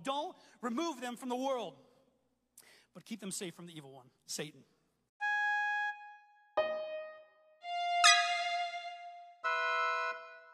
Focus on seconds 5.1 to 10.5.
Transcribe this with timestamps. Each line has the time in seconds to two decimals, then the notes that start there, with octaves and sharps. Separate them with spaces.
5.21 G#5
6.57 D#5
7.64 F5
8.04 D#6 G#6 B6
9.44 B4 E5 C6 E6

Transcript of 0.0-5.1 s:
Don't remove them from the world, but keep them safe from the evil one, Satan.